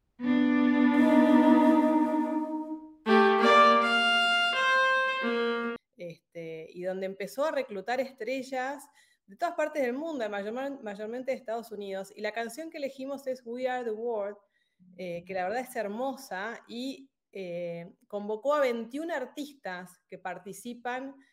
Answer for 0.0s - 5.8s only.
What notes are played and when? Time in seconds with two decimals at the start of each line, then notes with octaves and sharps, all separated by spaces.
0.21 B3 D4
0.95 D#4
3.06 A3 G4
3.39 A#3 D5
3.82 F5
4.55 C5
5.21 A#3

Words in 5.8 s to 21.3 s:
este, y donde empezó a reclutar estrellas de todas partes del mundo, mayormente de Estados Unidos. Y la canción que elegimos es We Are the World, eh, que la verdad es hermosa y eh, convocó a 21 artistas que participan